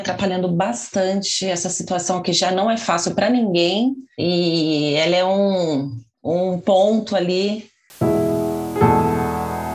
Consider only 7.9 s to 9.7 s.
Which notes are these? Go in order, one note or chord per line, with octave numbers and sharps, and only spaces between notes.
E2 B2 G#3 E4
G#4
E2 B2 G#3 A4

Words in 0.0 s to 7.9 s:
atrapalhando bastante essa situação que já não é fácil para ninguém e ela é um, um ponto ali